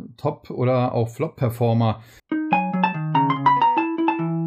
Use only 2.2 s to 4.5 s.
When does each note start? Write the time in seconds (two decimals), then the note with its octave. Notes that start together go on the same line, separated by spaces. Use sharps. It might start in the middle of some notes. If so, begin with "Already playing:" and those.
2.32 D#4
2.52 F#3 G#5
2.73 F#3
2.84 A5
2.94 D#3
3.15 C#3 A#5
3.30 C6
3.36 C#3
3.46 B5
3.56 B3
3.62 A#5
3.77 E4 A5
3.98 E4
4.08 A5
4.19 E3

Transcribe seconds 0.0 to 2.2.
Top- oder auch Flop-Performer